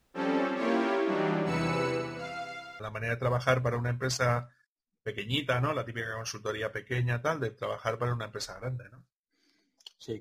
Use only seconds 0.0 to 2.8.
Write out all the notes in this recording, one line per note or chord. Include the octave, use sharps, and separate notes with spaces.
F3 G3 C4 C#4 A4
A#3 E4 F4 G4 C#5
E3 F#3 G3 D4 D#4
E2 C3 E3 B4 E6 C#7
F5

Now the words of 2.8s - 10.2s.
la manera de trabajar para una empresa pequeñita, ¿no? La típica consultoría pequeña, tal, de trabajar para una empresa grande, ¿no? sí,